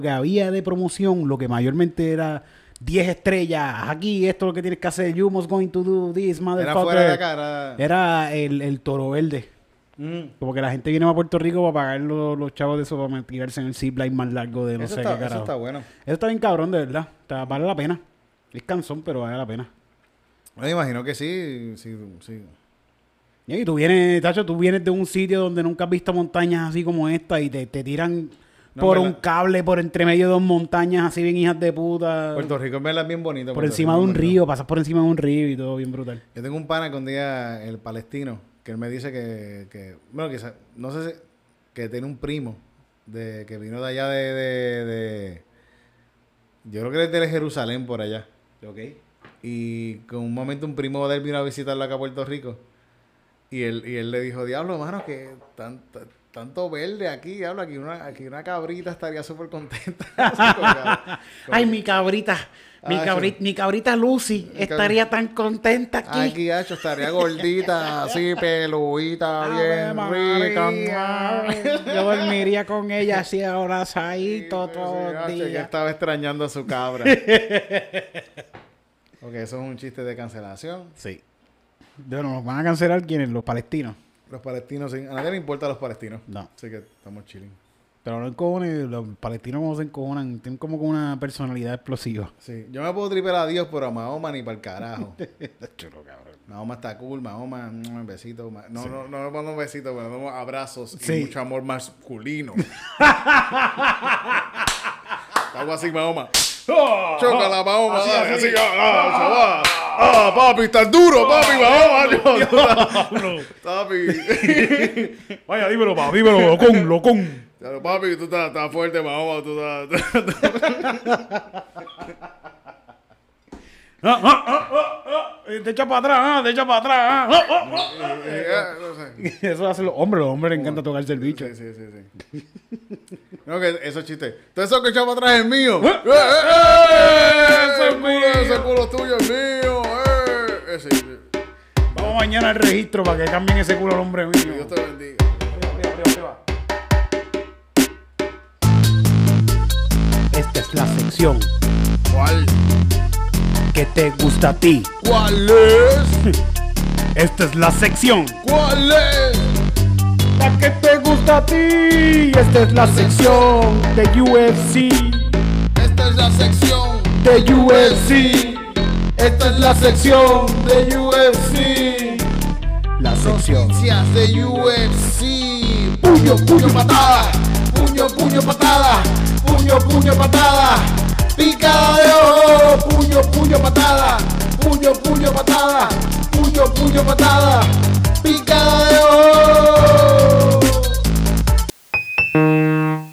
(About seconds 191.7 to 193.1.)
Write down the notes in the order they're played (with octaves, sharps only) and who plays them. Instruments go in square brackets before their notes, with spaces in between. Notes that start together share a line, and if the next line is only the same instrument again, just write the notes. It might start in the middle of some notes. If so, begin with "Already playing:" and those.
[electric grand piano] D#7
E7
D#3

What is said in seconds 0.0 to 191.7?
que había de promoción, lo que mayormente era 10 estrellas, aquí esto es lo que tienes que hacer, you must going to do this, Era motherfucker. fuera de acá, era... Era el, el toro verde. Mm. Como que la gente viene a Puerto Rico para pagar los, los chavos de eso para tirarse en el zipline más largo de no eso, sé está, qué eso carajo. está bueno. Eso está bien cabrón, de verdad. Está- vale la pena. Es cansón, pero vale la pena. Me imagino que sí, sí, sí. Y tú vienes, Tacho, tú vienes de un sitio donde nunca has visto montañas así como esta y te, te tiran No, por un cable, por entre medio de dos montañas así bien hijas de puta. Puerto Rico en verdad es bien bonito. por Puerto encima Rico de un río, pasas por encima de un río y todo bien brutal. Yo tengo un pana que un día, el palestino, que él me dice que, que bueno, sa- no sé si, que tiene un primo de que vino de allá de, de, de- yo creo que es de Jerusalén por allá. Ok. Y con un momento un primo de él vino a visitarlo acá a Puerto Rico. Y él, y él le dijo, diablo, mano, que tan- tan- tanto verde aquí, diablo, aquí una, aquí una cabrita estaría súper contenta. Ay, mi cabrita, mi, Ah, mi cabrita Lucy Mi estaría tan contenta aquí. Aquí, hacho, estaría gordita, así, peludita, bien María. rica. Yo dormiría con ella así abrazadito Sí, todos los días. estaba extrañando a su cabra. ok, eso es un chiste de cancelación. Sí. Bueno, nos van a cancelar quienes, los palestinos. Los palestinos, sí, a nadie le importa a los palestinos. No. Así que estamos chilling. Pero no encojones, los palestinos como se encojonan, tienen como una personalidad explosiva. Sí, yo me puedo tripear a Dios, pero a Mahoma ni para el carajo. Chulo, cabrón. Mahoma está cool, Mahoma, mm, un besito. ma- No, no, no me pongo besitos, pero damos abrazos y Sí. mucho amor masculino. Algo así, Mahoma. Chócala, Mahoma, Así, dale, así. así, ah, ah. Ah, papi, estás duro, papi, Mahoma. papi. Vaya, dímelo, pa, dímelo, locón, locón. Claro, papi, tú estás, estás fuerte, Mahoma, tú estás... Ah, ah, ah, ah, ah. Te echa para atrás, ah, te echa para atrás. ah, ah, ah, ah. Eh, no sé. Eso hace los hombres, los hombres les encanta tocarse el bicho. Sí, sí, sí, sí. No, que eso es chiste. Todo eso que echaba atrás es mío. ¡Eh, eh, eh! Ese es Ese culo, mío. ese culo tuyo es mío. ¡Eh! Ese. Vamos mañana al registro para que cambien ese culo al hombre mío. Dios te bendiga. La sección ¿Cuál? que te gusta a ti. ¿Cuál es? Esta es la sección ¿Cuál es? la que te gusta a ti. Esta es la sección de UFC. Esta es la sección De UFC. Esta es la sección de UFC. La sección. noticias de UFC. Puño, puño, patada. Puño, patada. Puño, puño, patada. Picada de ojo. Puño, puño, patada. Puño, puño, patada. Puño, puño, patada. Picada de ojo.